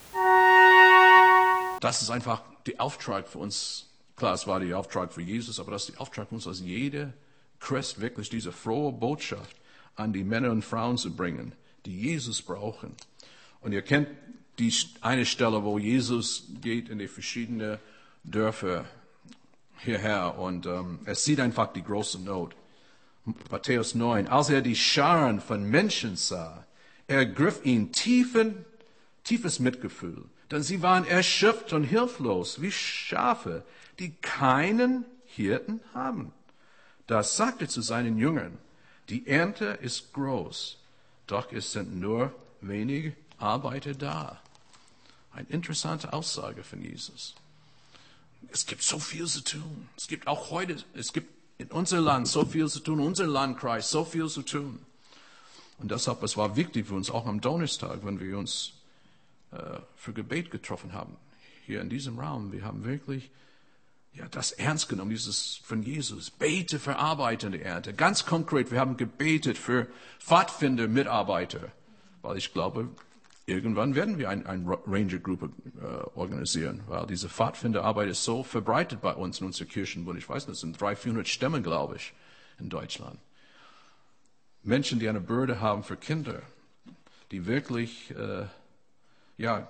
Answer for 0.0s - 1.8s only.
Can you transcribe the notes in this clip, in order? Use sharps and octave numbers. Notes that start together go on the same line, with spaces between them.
F#4 A#5